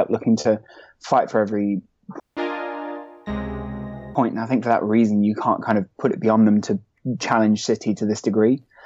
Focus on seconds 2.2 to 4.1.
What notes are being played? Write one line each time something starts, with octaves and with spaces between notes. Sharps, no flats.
D4 F4 A#4 D#5 G#5 A6
C#2 C3 G#3 A#6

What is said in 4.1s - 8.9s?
point, and I think for that reason you can't kind of put it beyond them to challenge City to this degree.